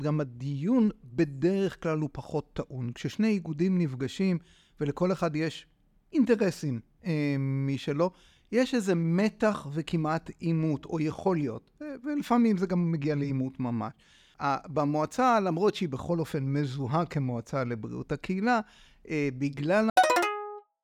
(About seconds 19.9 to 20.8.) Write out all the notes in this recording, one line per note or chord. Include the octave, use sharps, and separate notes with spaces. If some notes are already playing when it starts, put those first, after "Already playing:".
F#5
D#5
B4
F4
G#4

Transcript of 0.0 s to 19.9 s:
גם הדיון בדרך כלל הוא פחות טעון. כששני איגודים נפגשים, ולכל אחד יש אינטרסים אה, משלו, יש איזה מתח וכמעט עימות, או יכול להיות, ולפעמים זה גם מגיע לעימות ממש. במועצה, למרות שהיא בכל אופן מזוהה כמועצה לבריאות הקהילה, אה, בגלל